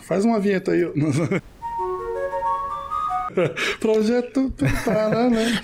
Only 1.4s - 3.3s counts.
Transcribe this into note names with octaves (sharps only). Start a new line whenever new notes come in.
A#5
F#4
A#4
C#5
A#5
C#6
D6
D#6
F#5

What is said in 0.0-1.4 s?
Faz uma vinheta aí.